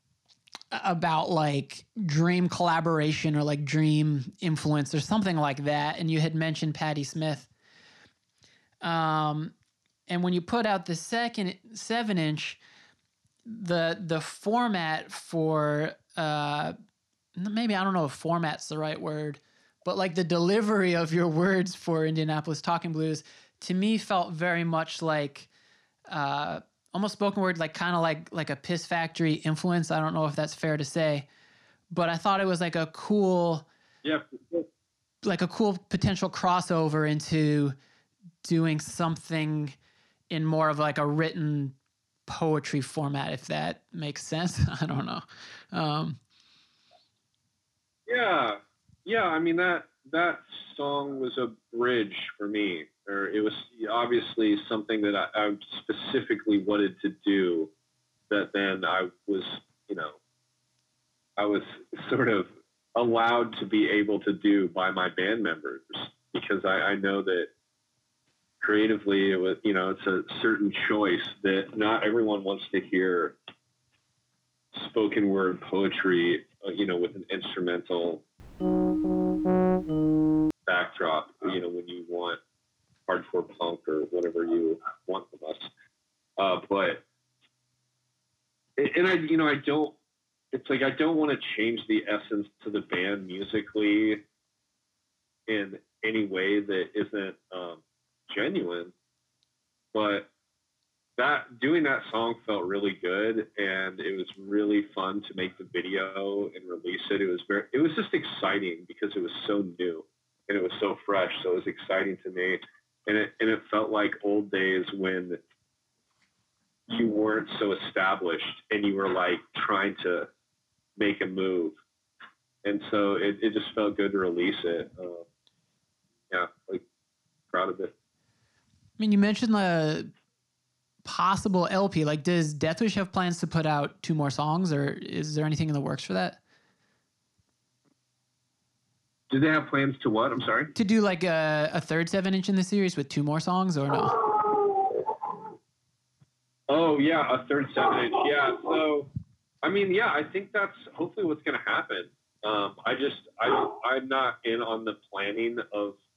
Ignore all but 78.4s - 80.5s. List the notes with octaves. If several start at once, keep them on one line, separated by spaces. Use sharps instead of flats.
F#3 D#4
F#3
F#3
D#3 D#4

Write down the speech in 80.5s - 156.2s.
backdrop, you know, when you want hardcore punk or whatever you want from us. Uh, but, and I, you know, I don't, it's like I don't want to change the essence to the band musically in any way that isn't um, genuine. But that doing that song felt really good and it was really fun to make the video and release it. It was very it was just exciting because it was so new and it was so fresh so it was exciting to me. And it and it felt like old days when you weren't so established and you were like trying to make a move. And so it, it just felt good to release it. Uh, yeah like proud of it. I mean, you mentioned the possible LP. Like, does Deathwish have plans to put out two more songs, or is there anything in the works for that? Do they have plans to what? I'm sorry. To do like a, a third seven inch in the series with two more songs, or no? Oh yeah, a third seven inch. Yeah. So, I mean, yeah, I think that's hopefully what's going to happen. Um, I just, I I'm not in on the planning of